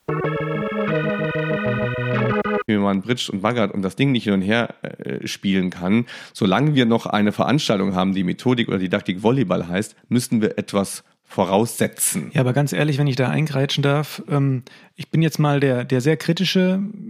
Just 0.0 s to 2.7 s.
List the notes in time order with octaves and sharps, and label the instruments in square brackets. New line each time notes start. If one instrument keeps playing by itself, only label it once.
[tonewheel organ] D#3 F#4 A4
D#3 A4 C#5
D#3
G#3
G#3
D#3 B4 D#5
G#3
D#3
D#3
G#3
B2
B2
B2
G#3 A4 C#5
G#3 G#4 B4
G#3 G#4 B4